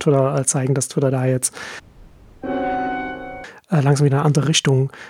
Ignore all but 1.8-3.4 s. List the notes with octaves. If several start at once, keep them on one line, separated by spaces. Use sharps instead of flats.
G2 D#3 C4 C#4 F#4 F#5